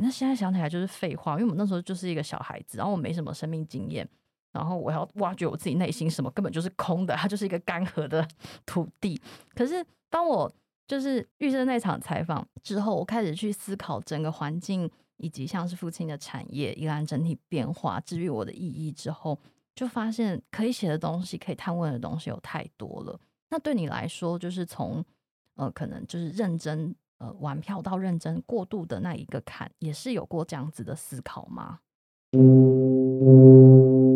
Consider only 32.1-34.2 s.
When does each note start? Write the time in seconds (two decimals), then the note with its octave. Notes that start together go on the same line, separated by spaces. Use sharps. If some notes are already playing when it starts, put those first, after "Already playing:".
32.33 C3
33.22 C3